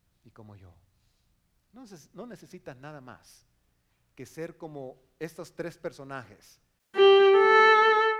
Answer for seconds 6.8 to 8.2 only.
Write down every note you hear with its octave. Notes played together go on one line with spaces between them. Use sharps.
G4
A4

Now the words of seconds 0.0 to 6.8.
y como yo. No, necesitas nada más que ser como estos tres personajes.